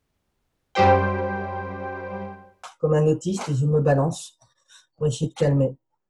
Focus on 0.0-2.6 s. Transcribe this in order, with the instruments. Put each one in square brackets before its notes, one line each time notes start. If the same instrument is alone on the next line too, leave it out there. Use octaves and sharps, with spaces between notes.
[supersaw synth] F#2 G3 G4 C5 G5